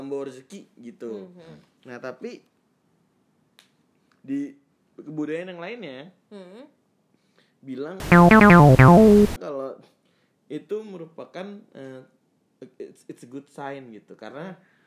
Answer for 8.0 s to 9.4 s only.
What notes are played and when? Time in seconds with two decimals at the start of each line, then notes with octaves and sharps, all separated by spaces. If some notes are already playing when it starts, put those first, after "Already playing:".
8.12 F3
8.31 A3
8.41 G#3
8.50 F3
8.60 D3
8.69 C3
8.79 C3
8.88 F3
8.97 A3
9.08 G#3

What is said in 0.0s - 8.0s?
membawa rezeki gitu. Nah tapi di kebudayaan yang lainnya Hmm. bilang